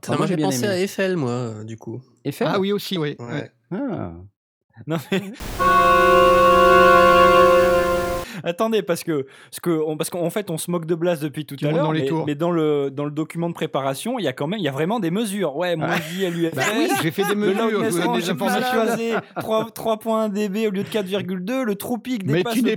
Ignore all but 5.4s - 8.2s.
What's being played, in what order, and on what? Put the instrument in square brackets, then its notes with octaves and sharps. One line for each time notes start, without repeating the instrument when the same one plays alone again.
[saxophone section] F#3 F4 C5 [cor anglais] F#4